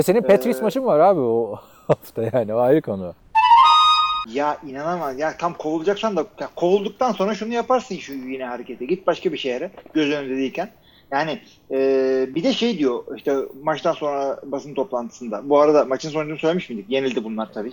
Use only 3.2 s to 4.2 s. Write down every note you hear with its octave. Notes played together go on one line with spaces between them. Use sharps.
A5
B5
A#5
C6
D#6